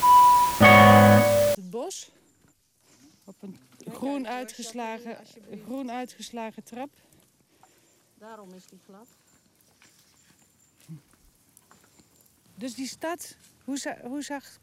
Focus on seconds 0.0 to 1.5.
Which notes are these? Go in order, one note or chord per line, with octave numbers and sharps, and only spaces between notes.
B5
G#2 B3 C#5 D5